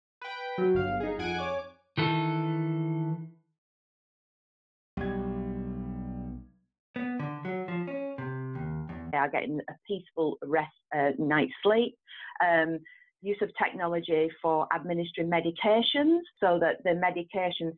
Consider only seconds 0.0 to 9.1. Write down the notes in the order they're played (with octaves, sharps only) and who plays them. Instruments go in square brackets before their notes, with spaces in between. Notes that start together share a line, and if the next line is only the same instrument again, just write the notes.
[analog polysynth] B4 G5
F#3
G1 F5
D#4 G#4
F2 F#5 G#5 D7
C#5 D6
[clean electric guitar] D#3 E3 A4
[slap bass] B1 [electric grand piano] G3 G#6
[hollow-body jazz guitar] B3
D3
F#3
F3
C#4
C3
D#2
E2